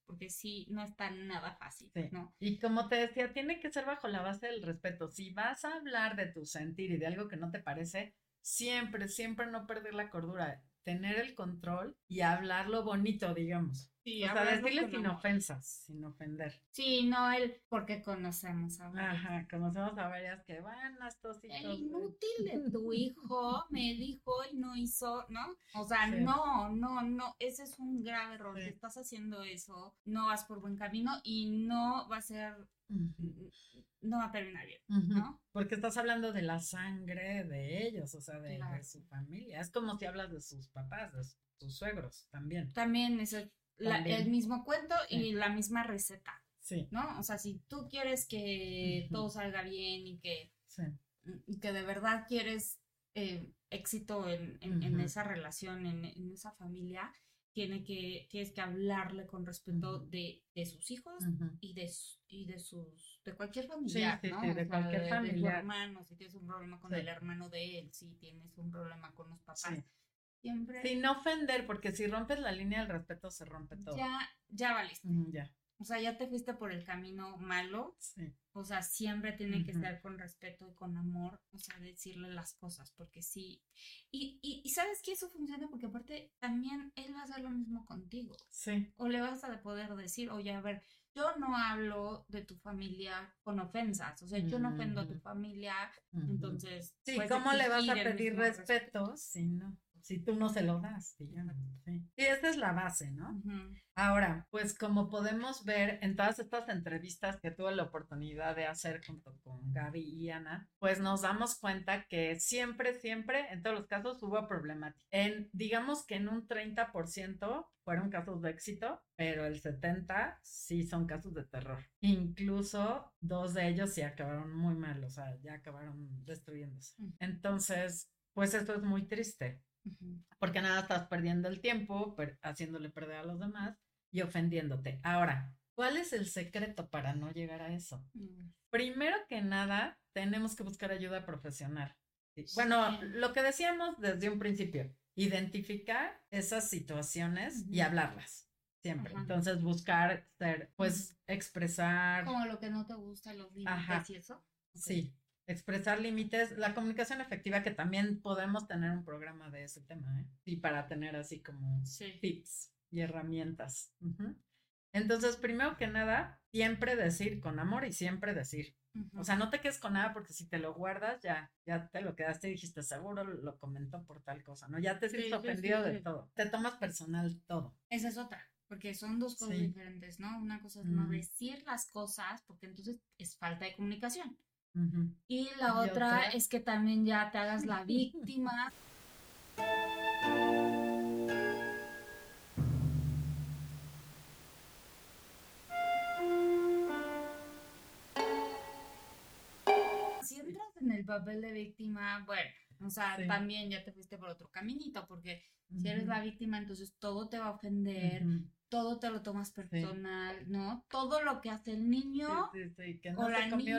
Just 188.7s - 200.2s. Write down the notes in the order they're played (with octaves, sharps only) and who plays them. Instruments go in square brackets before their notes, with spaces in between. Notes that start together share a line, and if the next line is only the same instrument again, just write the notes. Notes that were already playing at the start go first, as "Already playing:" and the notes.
[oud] E4 A4 [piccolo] A5
[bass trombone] A#2 [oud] A#3 D4 B4
[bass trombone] A#2
[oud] D4 G#4 A#4 [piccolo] G#6
[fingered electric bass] D#2 B2 D3
[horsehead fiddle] F5
F4
D4
[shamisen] C#4 A4
G#4 G5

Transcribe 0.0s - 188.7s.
Porque sí, no está nada fácil, Sí. ¿no? Y como te decía, tiene que ser bajo la base del respeto. Si vas a hablar de tu sentir y de algo que no te parece, siempre, siempre no perder la cordura, tener el control y hablarlo bonito, digamos. Sí, o sea, decirle sin amor. ofensas, sin ofender. Sí, no el porque conocemos a varios. Ajá, conocemos a varias que van a estos El inútil de tu hijo me dijo y no hizo, ¿no? O sea, Sí. no, no, no, ese es un grave error. Sí. Si estás haciendo eso, no vas por buen camino y no va a ser, Ujú, no va a terminar bien. ¿no? Porque estás hablando de la sangre de ellos, o sea, de, de su familia. Es como si hablas de sus papás, de sus suegros también. También es el, la- el mismo cuento y la misma receta, Sí, ¿no? O sea, si tú quieres que todo salga bien y que, sí. y que de verdad quieres eh, éxito en, en- esa relación, en, en esa familia, tiene que, tienes que hablarle con respeto de, de sus hijos y de, y de sus, de cualquier familiar, sí, ¿no? sí, de O sea, cualquier de tu familiar. hermano, si tienes un problema con el hermano de él, si tienes un problema con los papás, Sí. Siempre Sin ofender, porque si rompes la línea del respeto, se rompe todo. ya, ya valiste. Ujú, ya. O sea, ya te fuiste por el camino malo, Sí. o sea, siempre tiene que ser con respeto y con amor, o sea, decirle las cosas, porque sí. Y, y, y sabes que eso funciona porque aparte también él va a hacer lo mismo contigo. Sí. O le vas a poder decir, oye, a ver, yo no hablo de tu familia con ofensas, o sea, yo no ofendo a tu familia, entonces... Sí, ¿cómo le vas a pedir mismo respeto si no? Si tú no se lo das, digamos. Sí. Y esa es la base, ¿no? Ujú. Ahora, pues como podemos ver en todas estas entrevistas que tuve la oportunidad de hacer junto con Gaby y Ana, pues nos damos cuenta que siempre, siempre, en todos los casos hubo problemática. En, digamos que en un 30% fueron casos de éxito, pero el 70% sí son casos de terror. Incluso dos de ellos sí acabaron muy mal, o sea, ya acabaron destruyéndose. Entonces, pues esto es muy triste. Porque nada estás perdiendo el tiempo, per- haciéndole perder a los demás y ofendiéndote. Ahora, ¿cuál es el secreto para no llegar a eso? Mm. Primero que nada, tenemos que buscar ayuda profesional. Sí. Bueno, Sí. lo que decíamos desde un principio, identificar esas situaciones y hablarlas siempre. Ajá. Entonces, buscar ser, pues, expresar. Como lo que no te gusta, los límites Ajá. y eso. Sí, expresar límites, la comunicación efectiva, que también podemos tener un programa de ese tema, ¿eh? Y para tener así como Sí. tips y herramientas. Entonces, primero que nada, siempre decir con amor y siempre decir. Ujú. O sea, no te quedes con nada porque si te lo guardas, ya, ya te lo quedaste y dijiste, seguro lo comentó por tal cosa, ¿no? Ya te sientes sí, ofendido sí, de todo. Te tomas personal todo. Esa es otra, porque son dos cosas Sí. diferentes, ¿no? Una cosa es no decir las cosas, porque entonces es falta de comunicación. Y la otra otra. es que también ya te hagas la víctima.